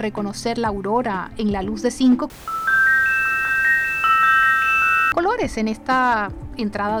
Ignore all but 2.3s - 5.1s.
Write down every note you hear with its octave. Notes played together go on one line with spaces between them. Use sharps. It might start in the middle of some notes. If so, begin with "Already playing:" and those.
E6
G6
A#6
E7
E6
G6
A#6
E7
E6
G6
A#6
E7
F#6